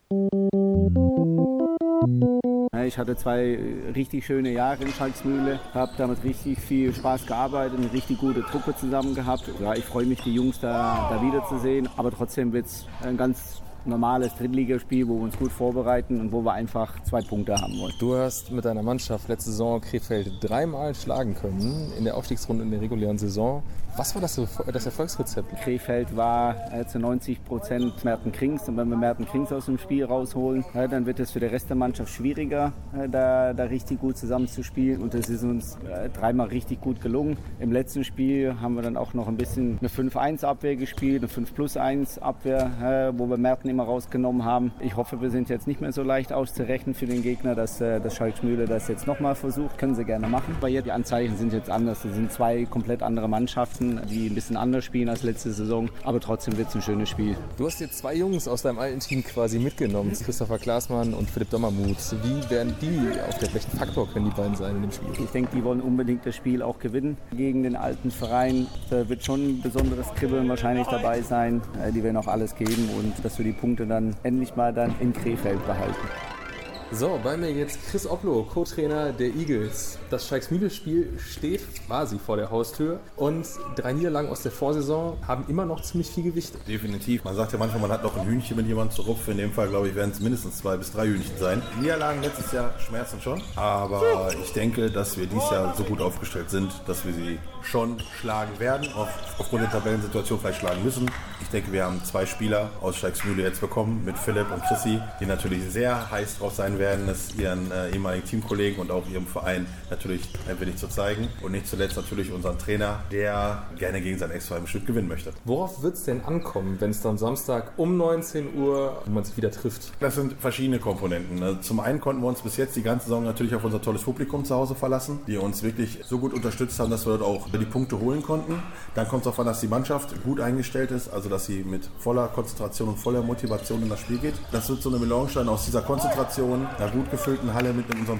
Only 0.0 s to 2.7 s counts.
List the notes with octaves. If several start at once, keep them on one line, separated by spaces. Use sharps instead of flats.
G3
G3
G3
F2
C4
E3
C4
E4
E4
B2
B3
B3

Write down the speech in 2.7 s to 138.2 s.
hey, Ich hatte zwei richtig schöne Jahre in Schalksmühle, habe damit richtig viel Spaß gearbeitet, eine richtig gute Truppe zusammen gehabt. Ja, ich freue mich, die Jungs da, da wiederzusehen, aber trotzdem wird es ein ganz normales Drittligaspiel, wo wir uns gut vorbereiten und wo wir einfach zwei Punkte haben wollen. Du hast mit deiner Mannschaft letzte Saison Krefeld dreimal schlagen können in der Aufstiegsrunde in der regulären Saison. Was war das, das Erfolgsrezept? Krefeld war zu 90 Prozent Merten Krings. Und wenn wir Merten Krings aus dem Spiel rausholen, dann wird es für den Rest der Mannschaft schwieriger, äh, da, da richtig gut zusammenzuspielen. Und das ist uns äh, dreimal richtig gut gelungen. Im letzten Spiel haben wir dann auch noch ein bisschen eine 5-1-Abwehr gespielt, eine 5-plus-1-Abwehr, äh, wo wir Merten immer rausgenommen haben. Ich hoffe, wir sind jetzt nicht mehr so leicht auszurechnen für den Gegner, dass, äh, dass Schalkschmühle das jetzt nochmal versucht. Können sie gerne machen. Aber jetzt, die Anzeichen sind jetzt anders. Es sind zwei komplett andere Mannschaften, die ein bisschen anders spielen als letzte Saison. Aber trotzdem wird es ein schönes Spiel. Du hast jetzt zwei Jungs aus deinem alten Team quasi mitgenommen, Christopher Klaasmann und Philipp Dommermuth. Wie werden die auf der welchen Faktor können die beiden sein in dem Spiel? Ich denke, die wollen unbedingt das Spiel auch gewinnen gegen den alten Verein. Da wird schon ein besonderes Kribbeln wahrscheinlich dabei sein. Äh, Die werden auch alles geben und dass wir die Punkte dann endlich mal dann in Krefeld behalten. So, bei mir jetzt Chris Oplo, Co-Trainer der Eagles. Das Schalksmühle-Spiel steht quasi vor der Haustür und drei Niederlagen aus der Vorsaison haben immer noch ziemlich viel Gewicht. Definitiv. Man sagt ja manchmal, man hat noch ein Hühnchen mit jemandem zu rupfen. In dem Fall, glaube ich, werden es mindestens zwei bis drei Hühnchen sein. Niederlagen letztes Jahr schmerzen schon. Aber ich denke, dass wir dieses Jahr so gut aufgestellt sind, dass wir sie schon schlagen werden. Auf, aufgrund der Tabellensituation vielleicht schlagen müssen. Ich denke, wir haben zwei Spieler aus Steigsmühle jetzt bekommen, mit Philipp und Chrissy, die natürlich sehr heiß drauf sein werden, es ihren äh, ehemaligen Teamkollegen und auch ihrem Verein natürlich ein wenig zu zeigen. Und nicht zuletzt natürlich unseren Trainer, der gerne gegen sein Ex-Verein bestimmt gewinnen möchte. Worauf wird es denn ankommen, wenn es dann Samstag um 19 Uhr man sich wieder trifft? Das sind verschiedene Komponenten. Also Zum einen konnten wir uns bis jetzt die ganze Saison natürlich auf unser tolles Publikum zu Hause verlassen, die uns wirklich so gut unterstützt haben, dass wir dort auch die Punkte holen konnten. Dann kommt es darauf an, dass die Mannschaft gut eingestellt ist, also dass sie mit voller Konzentration und voller Motivation in das Spiel geht. Das wird so eine Melange sein aus dieser Konzentration, einer gut gefüllten Halle mit unserem